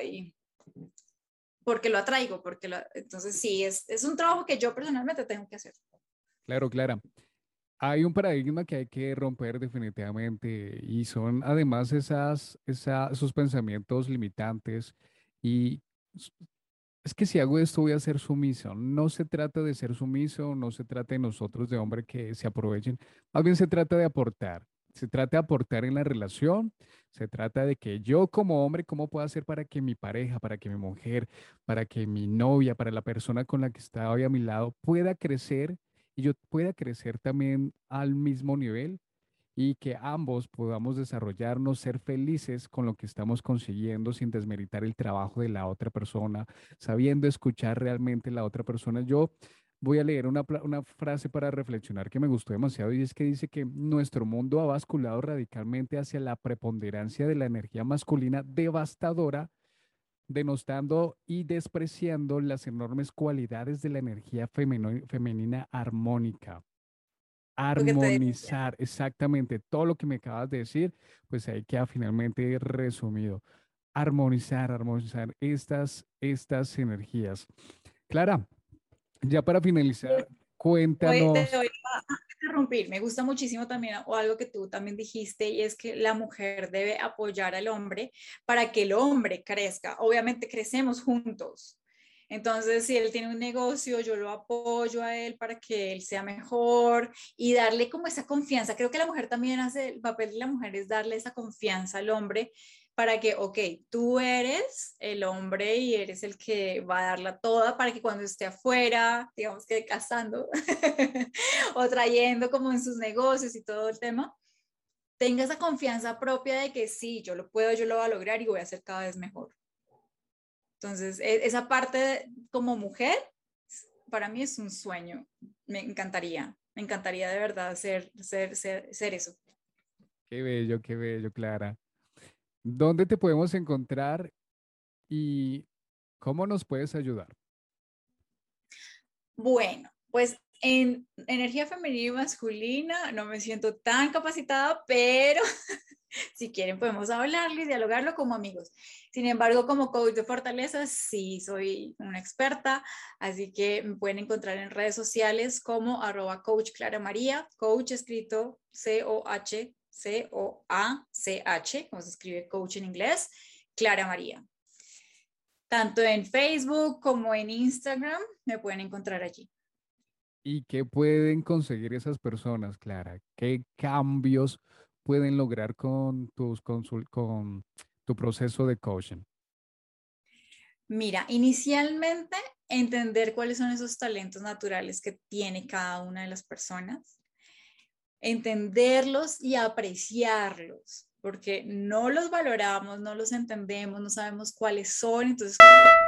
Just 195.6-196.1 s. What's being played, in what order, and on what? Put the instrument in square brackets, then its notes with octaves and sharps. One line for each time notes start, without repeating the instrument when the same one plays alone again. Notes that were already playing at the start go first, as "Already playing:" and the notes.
Already playing: [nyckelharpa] E5